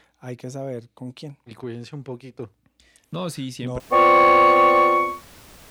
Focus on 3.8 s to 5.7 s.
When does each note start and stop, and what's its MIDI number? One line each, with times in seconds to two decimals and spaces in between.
3.92 5.13 59
3.92 5.13 60
3.92 5.13 65
3.92 5.13 74
3.92 5.13 85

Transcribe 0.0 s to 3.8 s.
hay que saber con quién. Y cuídense un poquito. No, sí, siempre.